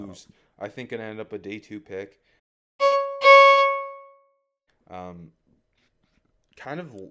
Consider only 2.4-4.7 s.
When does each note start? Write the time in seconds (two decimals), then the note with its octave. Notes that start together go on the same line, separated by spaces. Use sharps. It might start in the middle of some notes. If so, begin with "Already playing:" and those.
2.81 C#5
3.22 C#5